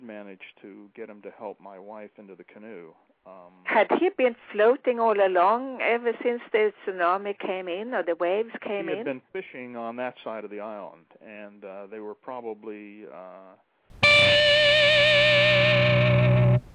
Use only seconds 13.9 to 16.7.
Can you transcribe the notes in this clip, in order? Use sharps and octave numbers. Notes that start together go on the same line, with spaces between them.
B1 D5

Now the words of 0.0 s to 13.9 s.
manage to get him to help my wife into the canoe. Um, Had he been floating all along ever since the tsunami came in or the waves came in? he had in? been fishing on that side of the island, and uh, they were probably uh,